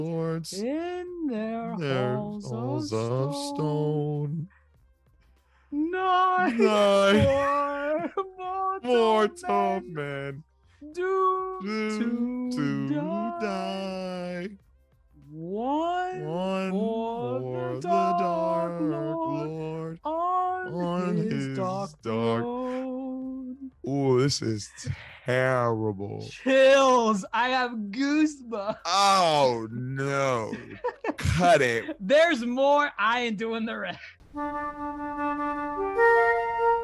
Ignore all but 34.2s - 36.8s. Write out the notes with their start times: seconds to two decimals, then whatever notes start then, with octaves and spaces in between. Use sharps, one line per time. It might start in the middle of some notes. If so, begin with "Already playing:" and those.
34.33 D4
34.54 D4
34.74 D4
34.94 D4
35.15 D4
35.35 D4
35.55 D4
35.75 G4
35.96 A#4
36.16 F5
36.36 A#5
36.58 A#4